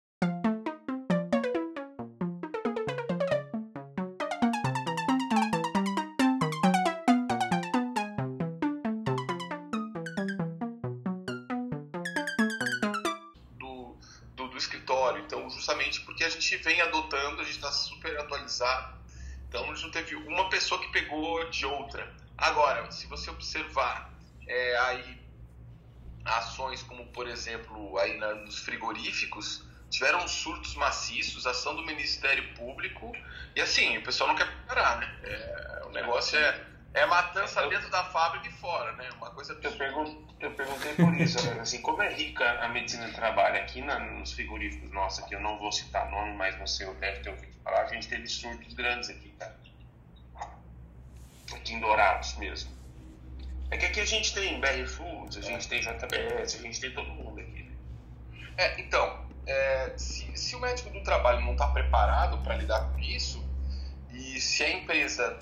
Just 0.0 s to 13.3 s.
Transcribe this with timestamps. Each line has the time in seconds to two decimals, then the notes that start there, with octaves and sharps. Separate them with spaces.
0.22 F3 F5
0.44 A3
0.66 D#4
0.88 C4
1.10 F3 D5
1.33 A#3 C#5
1.44 B4
1.55 E4
1.76 C#4
1.99 A#2
2.21 F3
2.43 D#4
2.54 A4
2.65 A#3 G#4
2.76 A4
2.87 C#3 B4
2.98 A#4
3.09 F3 C5
3.20 C#5
3.27 D#5
3.31 C#3 D5
3.54 A3
3.76 C#3
3.98 F#3
4.20 D4 D#5
4.31 F5
4.42 A#3 F#5
4.53 G#5
4.64 C3 A5
4.75 A5
4.86 E3 A#5
4.97 A5
5.08 C4 A#5
5.20 A#5
5.30 A3 A5
5.36 G5
5.42 G#5
5.53 E3 A5
5.64 A#5
5.75 G3 A#5
5.86 B5
5.97 D#4 A#5
6.19 C4 A5
6.41 D#3 B5
6.52 C6
6.63 F#3 G5
6.74 F#5
6.85 E4 E5
7.08 B3 F5
7.30 A#2 F#5
7.41 F#5
7.51 F3 G5
7.63 A5
7.74 B3 A5
7.96 G#3 G#5
8.18 C3
8.40 E3
8.62 D4
8.85 A3
9.06 C3 A5
9.18 B5
9.29 F3 B5
9.40 B5
9.51 D4
9.73 A3 D#6
9.95 E3
10.06 F#6
10.17 G3 G#6
10.28 G6
10.39 E3
10.61 A#3
10.84 B2
11.06 F#3
11.28 B2 F6
11.50 B3
11.72 D3
11.94 F3
12.05 G#6
12.16 D4 G6
12.27 G6
12.39 A3 G#6
12.50 G6
12.60 B2 F#6
12.66 G6
12.72 F#6
12.82 G#3 F6
12.94 E6
13.05 E4 D6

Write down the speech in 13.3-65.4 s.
do, do, do escritório. Então, justamente porque a gente vem adotando, a gente está super atualizado então não teve uma pessoa que pegou de outra. Agora, se você observar é, aí ações como, por exemplo, aí na, nos frigoríficos, tiveram surtos maciços, ação do Ministério Público, e assim, o pessoal não quer parar, né? É, o negócio é, é matança eu, dentro da fábrica e fora, né? Uma coisa eu, pergun eu perguntei por isso, né? assim, como é rica a medicina do trabalho aqui na, nos frigoríficos, nossa, que eu não vou citar nome, mas você deve ter ouvido falar, a gente teve surtos grandes aqui, cara. Aqui em Dourados mesmo. É que aqui a gente tem BR Foods, a gente tem JBS, a gente tem todo mundo aqui. Né? É, então, é, se, se o médico do trabalho não está preparado para lidar com isso, e se a empresa,